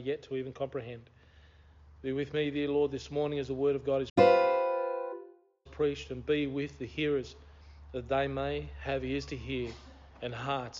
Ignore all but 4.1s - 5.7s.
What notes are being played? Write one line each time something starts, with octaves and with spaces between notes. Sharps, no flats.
F4 G4 B4 C5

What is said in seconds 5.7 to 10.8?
preached, and be with the hearers that they may have ears to hear and hearts